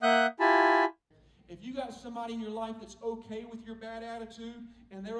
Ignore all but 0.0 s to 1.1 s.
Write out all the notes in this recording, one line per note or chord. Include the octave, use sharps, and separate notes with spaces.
A#3 E5 F#5 D#6 F#6 G6
E4 F4 G4 G#5 A5 B5